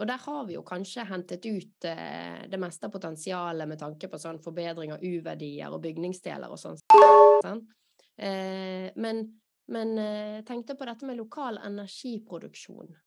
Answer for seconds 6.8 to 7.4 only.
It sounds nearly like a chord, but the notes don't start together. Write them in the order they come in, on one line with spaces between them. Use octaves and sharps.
A5 G#4 C#6 D5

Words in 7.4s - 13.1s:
sant? Eh, men, men eh, tenkte på dette med lokal energiproduksjon.